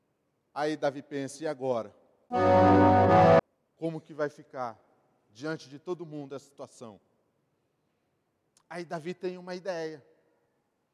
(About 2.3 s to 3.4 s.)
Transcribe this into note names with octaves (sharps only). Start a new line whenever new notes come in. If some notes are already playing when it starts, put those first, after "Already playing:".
G2 F#3 B3
A2 E3 B3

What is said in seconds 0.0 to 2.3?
Aí Davi pensa: e agora?